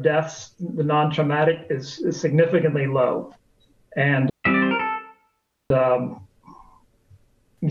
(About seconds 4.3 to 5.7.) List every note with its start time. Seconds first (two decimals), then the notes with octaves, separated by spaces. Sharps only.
4.45 E3 G3 C4 E5
4.54 D5
4.62 C5
4.71 A#4
4.79 A4